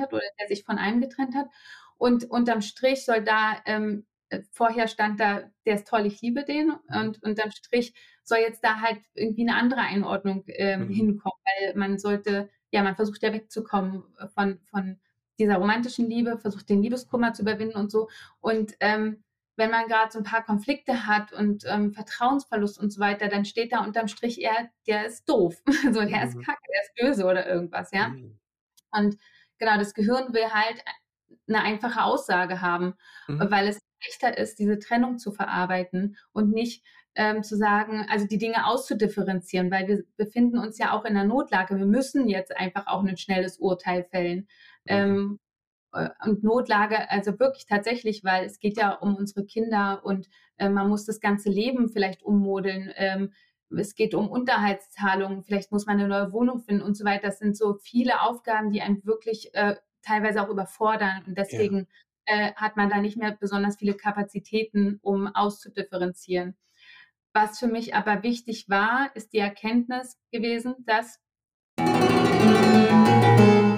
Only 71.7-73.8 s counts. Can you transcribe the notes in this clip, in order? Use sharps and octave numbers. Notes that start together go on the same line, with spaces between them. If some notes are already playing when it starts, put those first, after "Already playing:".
E2
F#4
E2 G4
F#4
F3 G4
F#4
F3 G4
F#4
A3 G4
F#4
G4
E2 F#4
A3
E3
A#2 F#4
A#2 G4
G#3 A4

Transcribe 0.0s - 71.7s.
hat oder der sich von einem getrennt hat. Und unterm Strich soll da ähm, äh, vorher stand da, der ist toll, ich liebe den. Mhm. Und unterm Strich soll jetzt da halt irgendwie eine andere Einordnung ähm, mhm. hinkommen, weil man sollte, ja, man versucht ja wegzukommen von, von dieser romantischen Liebe, versucht den Liebeskummer zu überwinden und so. Und ähm, wenn man gerade so ein paar Konflikte hat und ähm, Vertrauensverlust und so weiter, dann steht da unterm Strich eher, der ist doof. so, der mhm. ist kacke, der ist böse oder irgendwas, ja. Mhm. Und genau, das Gehirn will halt eine einfache Aussage haben, mhm. weil es leichter ist, diese Trennung zu verarbeiten und nicht ähm, zu sagen, also die Dinge auszudifferenzieren, weil wir befinden uns ja auch in einer Notlage. Wir müssen jetzt einfach auch ein schnelles Urteil fällen. Mhm. Ähm, äh, und Notlage, also wirklich tatsächlich, weil es geht ja um unsere Kinder und äh, man muss das ganze Leben vielleicht ummodeln. Ähm, es geht um Unterhaltszahlungen, vielleicht muss man eine neue Wohnung finden und so weiter. Das sind so viele Aufgaben, die einen wirklich äh, teilweise auch überfordern. Und deswegen ja. äh, hat man da nicht mehr besonders viele Kapazitäten, um auszudifferenzieren. Was für mich aber wichtig war, ist die Erkenntnis gewesen, dass